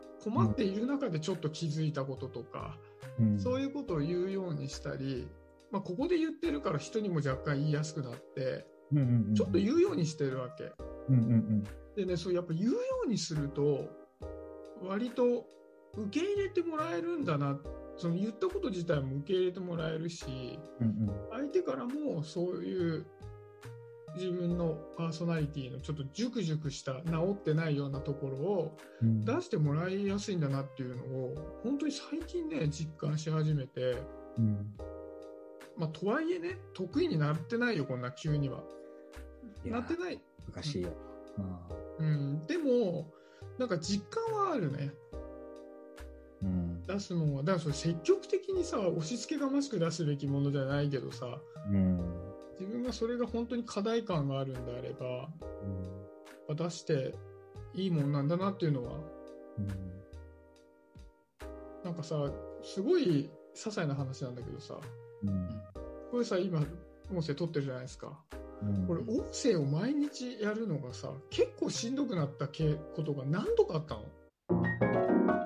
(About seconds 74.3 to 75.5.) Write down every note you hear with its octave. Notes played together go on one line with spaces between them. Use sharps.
F2 A#2 E3
A#6
B1 G#3 C5 G#6 C#7
F#4 A#4 C#5 E5 F5
F#3 G3 A#3 C4 D#4 F4
D#5 F5 C#6 D#6 F#6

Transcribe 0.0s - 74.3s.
困っている中でちょっと気づいたこととか、うん。そういうことを言うようにしたり、まあ、ここで言ってるから人にも若干言いやすくなってうんうんうん。ちょっと言うようにしてるわけ。うんうんうん。でねそうやっぱ言うようにすると割と受け入れてもらえるんだなその言ったこと自体も受け入れてもらえるしうん相手からもそういう自分のパーソナリティのちょっとジュクジュクした治ってないようなところをうん。出してもらいやすいんだなっていうのを本当に最近ね実感し始めて、うん。まあ、とはいえね得意になってないよこんな急には。なってない、難しいよ。あうん、でもなんか実感はあるねーうん。出すのはだからそれ積極的にさ押し付けがましく出すべきものじゃないけどさうん。自分がそれが本当に課題感があるんであれば出していいもんなんだなっていうのはうん。なんかさすごい些細な話なんだけどさうん。これさ今音声撮ってるじゃないですかうん。これ音声を毎日やるのがさ結構しんどくなったけことが何度かあったの？